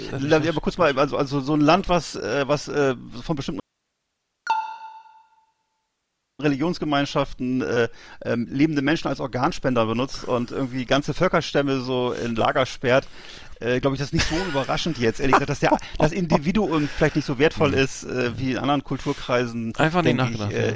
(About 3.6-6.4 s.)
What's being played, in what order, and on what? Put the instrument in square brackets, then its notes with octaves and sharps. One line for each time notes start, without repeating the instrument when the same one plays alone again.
[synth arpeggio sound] A5 F6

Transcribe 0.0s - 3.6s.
äh, aber kurz mal, also, also so ein Land, was, äh, was äh, von bestimmten